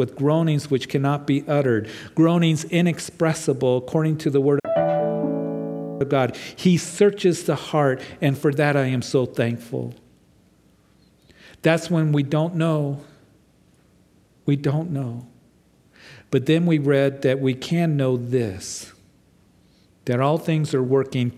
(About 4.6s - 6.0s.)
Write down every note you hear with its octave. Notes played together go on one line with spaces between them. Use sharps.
E5
E3 D5 F#5
A3
C#4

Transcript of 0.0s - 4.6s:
with groanings which cannot be uttered, groanings inexpressible according to the Word